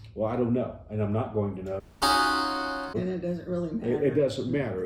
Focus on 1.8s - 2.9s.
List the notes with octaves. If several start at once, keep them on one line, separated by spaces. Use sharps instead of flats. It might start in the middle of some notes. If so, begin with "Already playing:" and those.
C#4 D#4 F4 F#4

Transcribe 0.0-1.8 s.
Well, I don't know, and I'm not going to know.